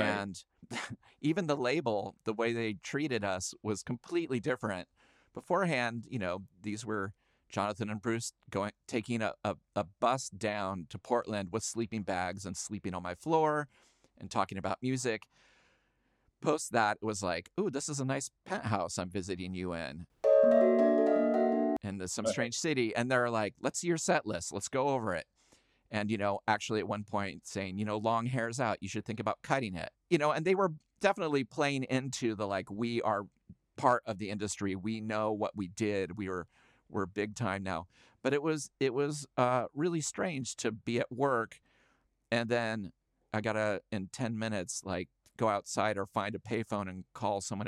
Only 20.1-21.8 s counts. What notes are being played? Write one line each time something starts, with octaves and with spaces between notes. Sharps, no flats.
A4 C#5 D#5
A#3
D5 E5
F#4
D4 D5 E5
A4
D#5 F5
A#3
F#4 E5 F#5
D4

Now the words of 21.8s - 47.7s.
in this, some strange city. And they're like, let's see your set list. Let's go over it. And, you know, actually at one point saying, you know, long hair's out. You should think about cutting it. You know, and they were definitely playing into the like, we are part of the industry. We know what we did. We were we're big time now. But it was it was uh, really strange to be at work and then I gotta in ten minutes like go outside or find a payphone and call someone